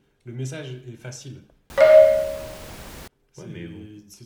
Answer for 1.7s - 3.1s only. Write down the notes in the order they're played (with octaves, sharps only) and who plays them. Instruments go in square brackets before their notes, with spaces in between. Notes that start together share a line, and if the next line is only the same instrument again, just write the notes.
[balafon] C#5 D#5